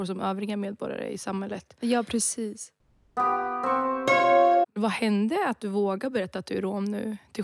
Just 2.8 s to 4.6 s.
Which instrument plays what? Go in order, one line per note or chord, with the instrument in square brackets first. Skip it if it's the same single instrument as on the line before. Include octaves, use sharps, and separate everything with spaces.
[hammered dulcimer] B3 G4
C4 C#6
[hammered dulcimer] F4 [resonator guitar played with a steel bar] C#5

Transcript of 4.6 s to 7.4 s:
Vad hände att du vågar berätta att du är rom nu? Till